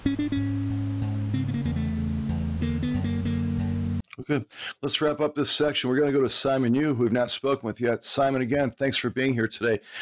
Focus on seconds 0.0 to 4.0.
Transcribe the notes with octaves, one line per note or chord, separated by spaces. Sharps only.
G#2 C#4
D4
G#2 C#4
G#2
G#2
C#3 C4
B3
A#3
E2 A#3
A3
C#3
E2
D3 A#3
B3
F#2
A#3
D3 A#3
F#2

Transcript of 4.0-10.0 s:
Okay, let's wrap up this section. We're going to go to Simon Yu, who we've not spoken with yet. Simon, again, thanks for being here today.